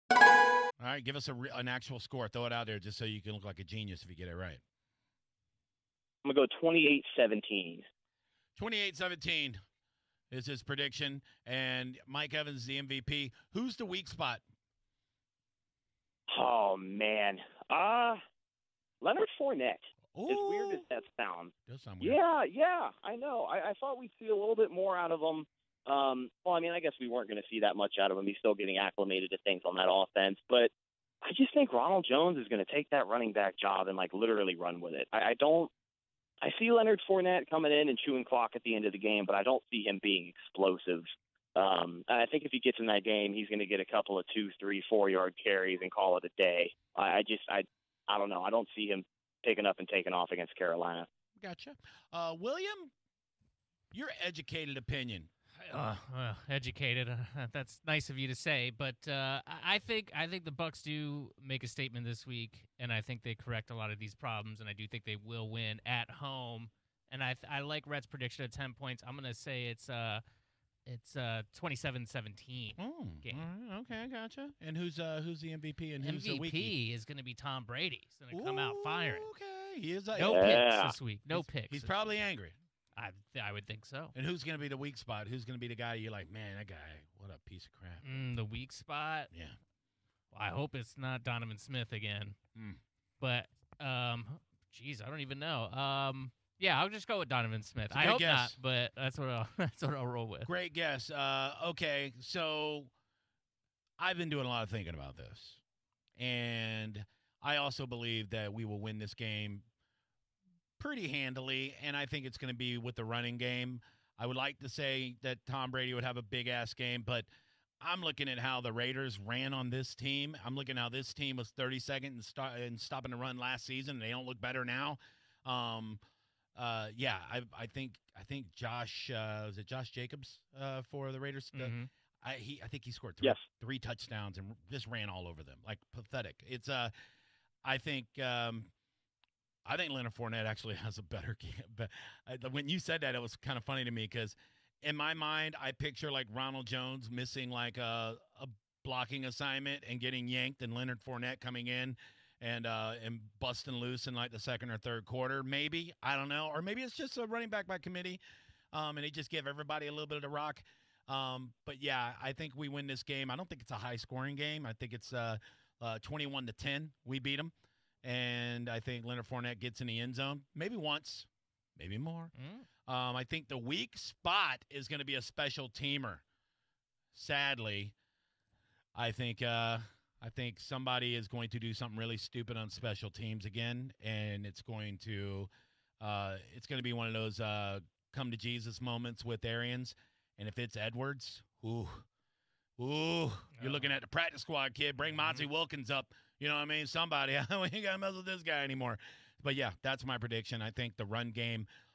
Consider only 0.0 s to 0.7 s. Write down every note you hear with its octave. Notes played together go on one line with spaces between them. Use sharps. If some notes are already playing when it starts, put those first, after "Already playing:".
F#5
B5
G#5
B4